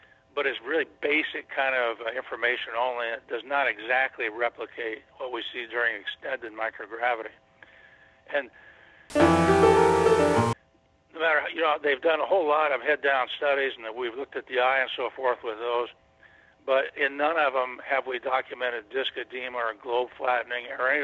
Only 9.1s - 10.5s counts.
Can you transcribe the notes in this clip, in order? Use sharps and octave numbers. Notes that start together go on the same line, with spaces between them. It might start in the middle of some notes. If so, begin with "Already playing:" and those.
D4
F2 E3 E4
G4
A4
A#4
A4
D4
A#2 A#4